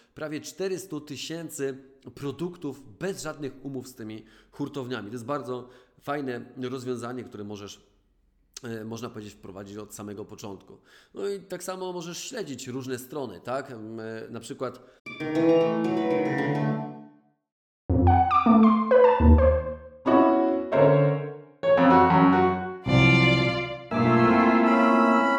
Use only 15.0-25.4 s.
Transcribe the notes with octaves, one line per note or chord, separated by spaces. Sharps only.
D6
D#3
E3
A#5
A3
F#3
B4
D#3
C#3
D3
A3
F2
F#5
D6
A3
C6
B4
A5
D#2
C5
B3 C#4 E4 F#4
D3 C#4 A#4 C5 C#5 E5
C#5
F2
F#4
F#2
F#4
C2 F3 F#3 F4 D5
B1 G2 A3 A#3 F4 E5 G#5 D6
C4 E4
C#4 B5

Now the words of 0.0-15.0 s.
prawie 400 tysięcy produktów bez żadnych umów z tymi hurtowniami. To jest bardzo fajne rozwiązanie, które możesz e, można powiedzieć, wprowadzić od samego początku. No i tak samo możesz śledzić różne strony, tak? E, Na przykład